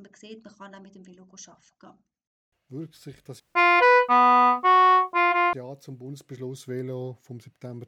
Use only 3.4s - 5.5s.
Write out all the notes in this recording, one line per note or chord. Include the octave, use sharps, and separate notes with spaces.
F4
B4
B3
F#4
F4
F4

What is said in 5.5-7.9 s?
Jahr zum Bundesbeschluss Velo vom September